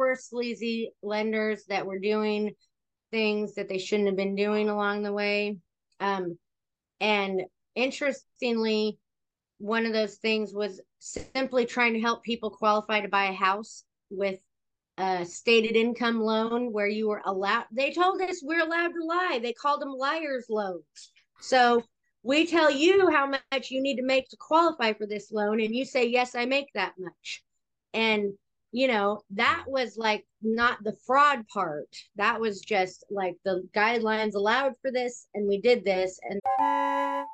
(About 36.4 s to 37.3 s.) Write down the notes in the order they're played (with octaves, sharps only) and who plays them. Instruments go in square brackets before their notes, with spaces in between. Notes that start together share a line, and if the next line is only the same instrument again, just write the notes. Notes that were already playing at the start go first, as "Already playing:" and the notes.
[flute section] C#5 C6 [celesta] G5
[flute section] C#4 C#5 B5 [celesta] A5